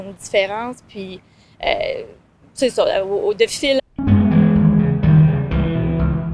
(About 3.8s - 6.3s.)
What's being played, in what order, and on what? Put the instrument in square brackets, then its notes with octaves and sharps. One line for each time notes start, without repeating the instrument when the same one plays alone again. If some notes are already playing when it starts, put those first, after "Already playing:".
[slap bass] C#4
G2 G#3 B3
E3 G#3
D#2
C#3
D#2 D#3 G3
C#3
C#2 E3
B2
C#2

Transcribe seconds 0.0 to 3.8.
une différence. Puis, euh, c'est ça, au, de fil